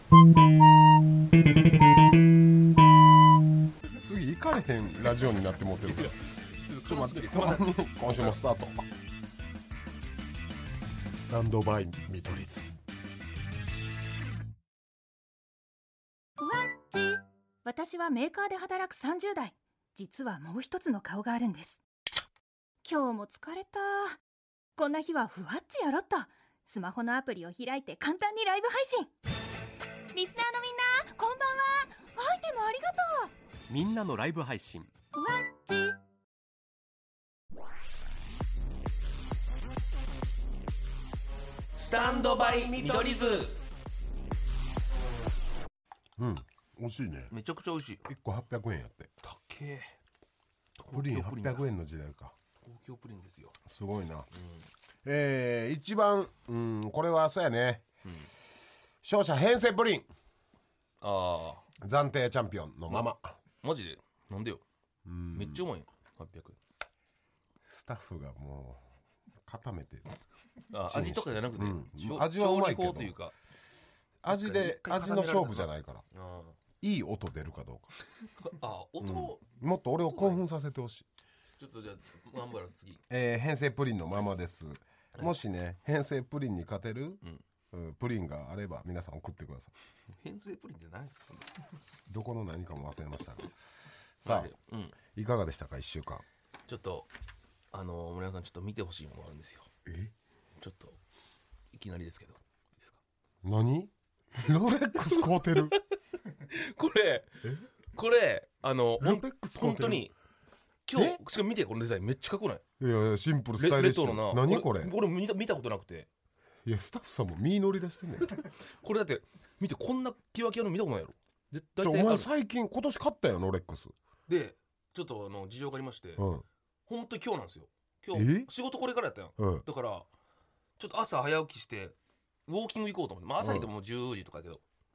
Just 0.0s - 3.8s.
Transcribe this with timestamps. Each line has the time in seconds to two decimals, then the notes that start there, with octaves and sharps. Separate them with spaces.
0.12 E3 C6
0.36 D#3 B5
0.60 A#5
1.33 E3
1.46 D3
1.56 D#3
1.65 E3
1.73 D#3
1.80 D3 A#5
1.97 D#3
2.13 E3
2.77 D#3 B5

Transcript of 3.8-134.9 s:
次行かれへんラジオになって持ってる。からちょっと待って今週もスタート。スタンドバイ見取り図 私はメーカーで働く30代。実はもう一つの顔があるんです。今日も疲れた。こんな日はふわっちやろっと。スマホのアプリを開いて簡単にライブ配信。リスナーのみんな、こんばんは。アイテムありがとう。みんなのライブ配信ふわっち。スタンドバイ見取り図うん美味しいね。めちゃくちゃ美味しい。1個800円やって。たっけ プリン東京プリンだ800円の時代か。東京プリンですよ。すごいな、えー、一番うんこれはそうやね、勝者編成プリン。ああ暫定チャンピオンのまま。マジで？なんでよ。めっちゃうまいよ。800円。スタッフがもう固めて。あ味とかじゃなくて、ん。しょ味はうまいけど。調理法というか。味で味の勝負じゃないから。あいい音出るかどうか。ーあ音を、もっと俺を興奮させてほしい。ちょっとじゃあ頑張る次。えー編成プリンのままです、もしね編成プリンに勝てる、うん。プリンがあれば皆さん送ってください。編成プリンって何どこの何かも忘れましたがさあ、うん。いかがでしたか1週間。ちょっとあの森山さんちょっと見てほしいものがあるんですよ。え？ちょっといきなりですけど。いいですか？何？ロレックス買うてるこれこれあの本当に今日え？しかも見てこのデザインめっちゃかっこない？いやいやシンプルスレタイリッシレトロな。ュ何これ？俺見た見たことなくて。いやスタッフさんも身乗り出してんねん。じこれだって見てこんなキワキワの見たことないやろ。絶ゃあお前最近今年買ったよロレックス。でちょっとあの事情がありまして、うん。本当に今日なんですよ。今え？日仕事これからやったやん、うん。だからちょっと朝早起きして ウォーキング行こうと思って、まあ、朝でもう10時とかやけど、